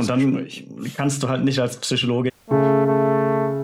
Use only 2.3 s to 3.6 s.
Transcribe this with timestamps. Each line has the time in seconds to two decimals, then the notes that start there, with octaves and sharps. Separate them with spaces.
2.50 C#3 A3
2.86 A3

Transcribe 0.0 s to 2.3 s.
und dann Gespräch. kannst du halt nicht als Psychologe